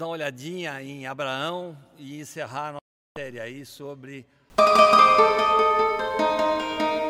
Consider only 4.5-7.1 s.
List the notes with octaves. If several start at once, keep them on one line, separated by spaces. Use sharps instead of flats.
D#5 D6
D#6
D6
D#5
D#6
C5 D6
A4
D#5 D#6
A4
A4
C5
D#4
D#4
A#4
D#4